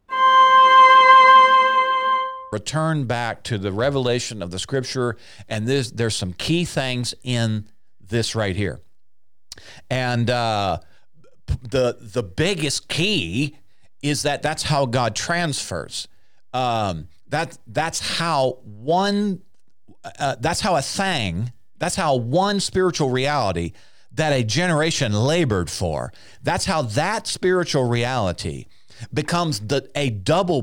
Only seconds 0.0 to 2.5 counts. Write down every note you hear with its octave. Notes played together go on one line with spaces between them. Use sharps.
C5 C6